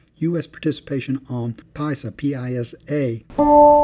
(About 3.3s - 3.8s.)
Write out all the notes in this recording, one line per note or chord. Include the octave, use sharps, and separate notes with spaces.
D4